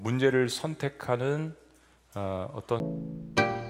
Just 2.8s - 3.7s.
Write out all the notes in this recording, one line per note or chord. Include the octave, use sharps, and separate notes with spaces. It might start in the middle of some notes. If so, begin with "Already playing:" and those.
Already playing: C#3 E3 A3
A#2 G3 G4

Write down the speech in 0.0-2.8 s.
문제를 선택하는 어, 어떤